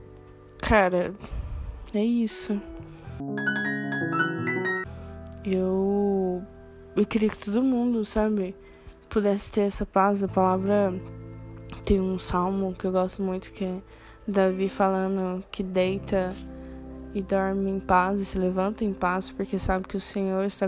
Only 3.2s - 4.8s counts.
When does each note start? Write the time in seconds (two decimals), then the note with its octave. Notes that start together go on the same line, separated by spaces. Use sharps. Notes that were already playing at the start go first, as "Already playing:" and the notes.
Already playing: C#3
3.28 G#3
3.37 G#6
3.46 G#3 F#6
3.56 G#6
3.65 C#3 A#6
3.83 C#3
3.92 G#6
4.01 E3
4.12 E6
4.19 F#3 F#6
4.37 B2
4.47 B6
4.56 F#3
4.65 A#6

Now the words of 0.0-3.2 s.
Cara, é isso.